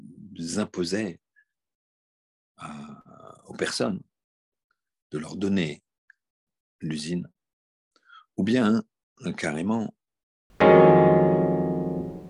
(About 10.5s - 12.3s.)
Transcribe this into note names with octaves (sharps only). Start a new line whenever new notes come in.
F2 D#3 F#3 G#3 C#4